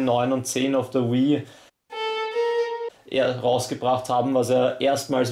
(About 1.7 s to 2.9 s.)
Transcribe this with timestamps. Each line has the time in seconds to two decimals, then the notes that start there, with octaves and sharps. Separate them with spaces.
1.92 A4
2.33 A#4